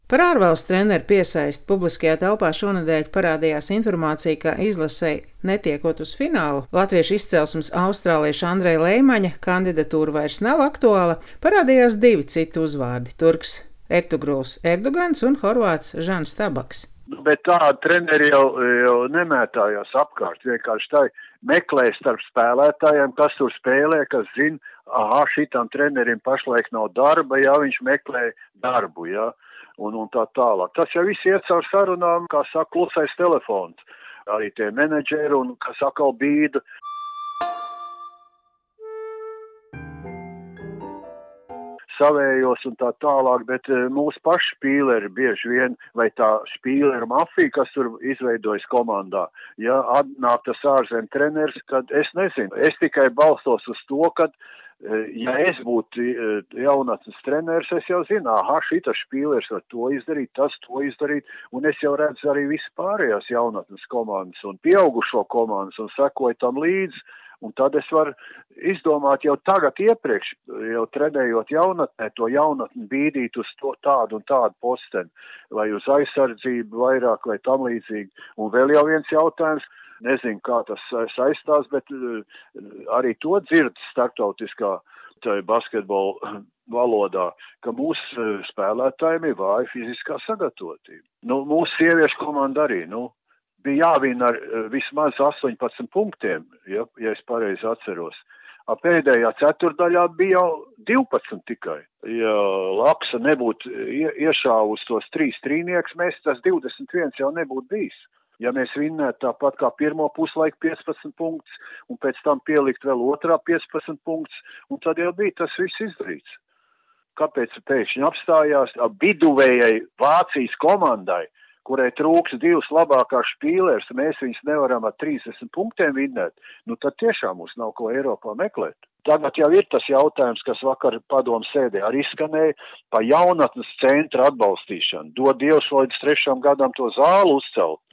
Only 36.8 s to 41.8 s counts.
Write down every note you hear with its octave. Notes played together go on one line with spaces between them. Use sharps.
D6
F4
A4
D#2 C#3 G6 D7
F2 B3 G4 F5 A5 C7
A1 G3 G#4 G#6
D4 G4 B4 A5 A#5
B4 D5 E5
B3 G#4 B4 F5 G5 A5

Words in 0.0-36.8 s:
Par ārvalstu treneru piesaist publiskajā telpā šonadēļ parādījās informācija, ka izlasēji netiekot uz finālu, latviešu izcelsmes austrālieša Andreja Leimaņa kandidatūra vairs nav aktuāla, parādījās divi citi uzvārdi- Turks Ertugruls Erdogans un Horvāts Žans Tabaks. Bet tādi treneri jau, jau nemētājās apkārt. Vienkārši tā meklē starp spēlētājiem, kas tur spēlē, kas zina, aha, šitam trenerim pašlaik nav darba, ja viņš meklē darbu, ja, un, un tā tālāk. Tas jau viss iet caur sarunām, kā saka, klusais telefons arī tie menedžeri un, kas atkal bīda